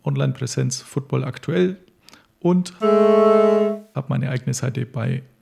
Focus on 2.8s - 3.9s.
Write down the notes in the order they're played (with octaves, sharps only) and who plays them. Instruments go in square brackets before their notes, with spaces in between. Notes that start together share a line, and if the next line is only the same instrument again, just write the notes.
[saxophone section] G#3 A3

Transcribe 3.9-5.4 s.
habe meine eigene Seite bei